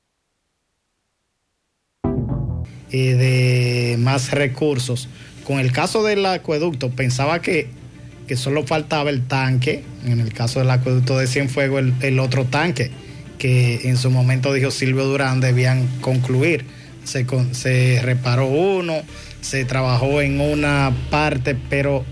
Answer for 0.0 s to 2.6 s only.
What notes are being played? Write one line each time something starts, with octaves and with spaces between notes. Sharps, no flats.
G1 C#2 B3 E4 G4
A#2
A1 A#2 C#3 E3 F#3
E2 B2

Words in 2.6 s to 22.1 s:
eh, de más recursos. Con el caso del acueducto, pensaba que, que solo faltaba el tanque, en el caso del acueducto de Cienfuegos, el, el otro tanque, que en su momento dijo Silvio Durán debían concluir. Se, se reparó uno, se trabajó en una parte, pero